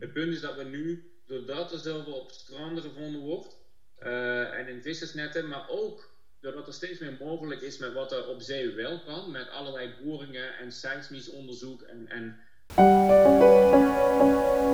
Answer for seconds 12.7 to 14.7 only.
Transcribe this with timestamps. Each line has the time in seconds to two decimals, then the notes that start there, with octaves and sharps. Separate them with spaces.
12.78 G3 F#5
13.09 D5
13.25 C#4
13.41 B4
13.73 C#4
14.20 C#4